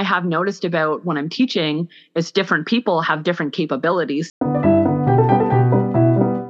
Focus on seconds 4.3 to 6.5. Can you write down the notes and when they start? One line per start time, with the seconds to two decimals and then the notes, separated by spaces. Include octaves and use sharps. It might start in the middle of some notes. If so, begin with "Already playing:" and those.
4.41 D3 B3
4.55 D5
4.63 G2 E4 E5
4.85 D3 B3
5.06 B2 G4 G5
5.18 A4 A5
5.28 G3 B3 G4 G5
5.40 A4 A5
5.50 B2 G4 G5
5.72 G3 B3 B4
5.94 B2 E4 E5
6.16 G3 B3